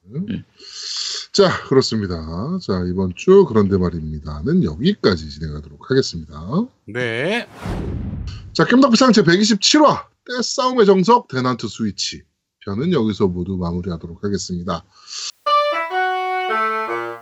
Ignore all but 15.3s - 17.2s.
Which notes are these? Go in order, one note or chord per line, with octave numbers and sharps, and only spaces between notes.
D5
E4
F#4
A3
A#2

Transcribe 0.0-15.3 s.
음. 자 그렇습니다. 자 이번 주 그런데 말입니다는 여기까지 진행하도록 하겠습니다. 네. 자 겜덕비상 제 127화 떼싸움의 정석 대난투 스위치 편은 여기서 모두 마무리하도록 하겠습니다.